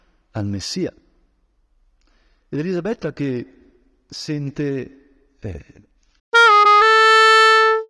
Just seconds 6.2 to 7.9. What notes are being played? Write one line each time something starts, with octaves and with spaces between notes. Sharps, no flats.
A#4
G#4
G#4
A4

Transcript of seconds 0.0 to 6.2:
al Messia. Ed Elisabetta che sente eh,